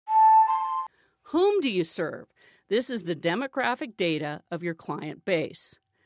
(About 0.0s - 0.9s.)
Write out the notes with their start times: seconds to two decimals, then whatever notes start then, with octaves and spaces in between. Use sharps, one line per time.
0.08 A5
0.47 C6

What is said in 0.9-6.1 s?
Whom do you serve? This is the demographic data of your client base.